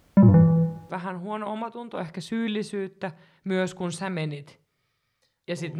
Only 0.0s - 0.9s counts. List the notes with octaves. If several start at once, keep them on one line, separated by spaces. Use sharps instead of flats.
G3
A#2
G2
E3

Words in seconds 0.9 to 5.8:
vähän huono omatunto, ehkä syyllisyyttä myös kun sä menit. Ja sitten